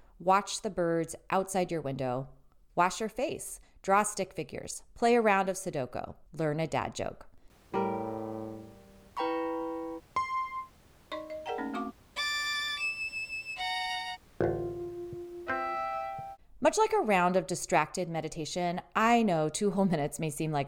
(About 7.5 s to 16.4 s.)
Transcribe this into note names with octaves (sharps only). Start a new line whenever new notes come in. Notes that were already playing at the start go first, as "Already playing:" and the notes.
A2 G3 A#4
E4 B4 G5 A#5 B5 C#6
C6
D#4 D5 D#5 C6 C#6
D#5
G#4 A#4 D5 F#5 G5 A#5
A3 A#3 C#4 D#4
A3 C4 F#4 F5 C#6 D6
D6 A6
E7
F#5 A#5
A1 D2 F4
C4 B4 E5 G5